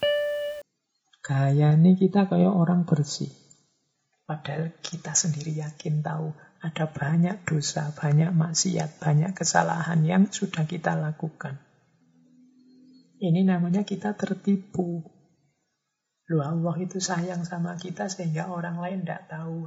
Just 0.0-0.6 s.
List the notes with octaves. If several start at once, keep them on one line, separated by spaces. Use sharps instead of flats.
D5